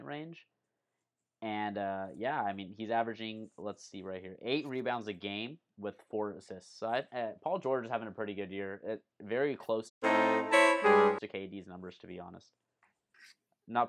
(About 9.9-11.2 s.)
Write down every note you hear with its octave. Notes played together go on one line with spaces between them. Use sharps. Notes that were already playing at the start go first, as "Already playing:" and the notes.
A2 A3 C4 D#4 A4
E4 C5 C#5 A5 B5
G2 G3 G#3 G#4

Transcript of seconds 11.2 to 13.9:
to KD's numbers, to be honest. Not